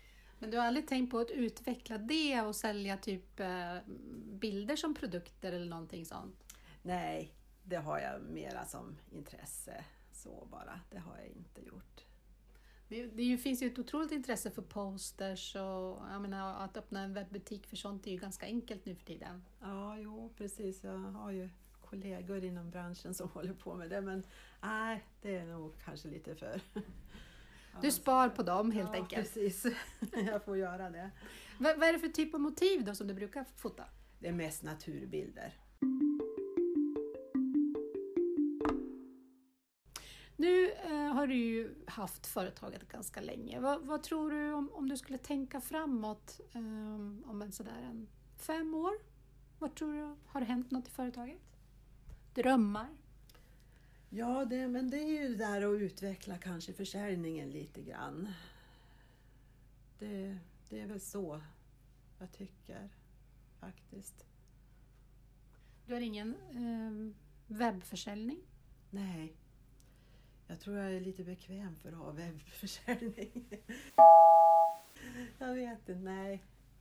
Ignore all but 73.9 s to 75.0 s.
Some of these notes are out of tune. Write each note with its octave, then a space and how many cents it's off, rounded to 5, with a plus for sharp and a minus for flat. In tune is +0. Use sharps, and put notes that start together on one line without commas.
E5 +0 G#5 +0 D6 +0